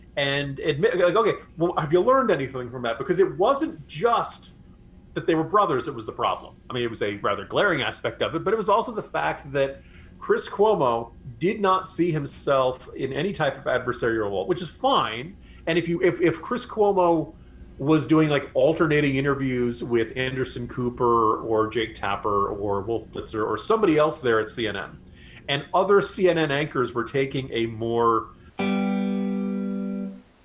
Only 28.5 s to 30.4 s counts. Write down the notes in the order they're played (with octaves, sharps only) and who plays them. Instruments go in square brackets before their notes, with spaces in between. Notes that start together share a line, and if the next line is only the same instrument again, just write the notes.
[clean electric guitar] G3 B3 G4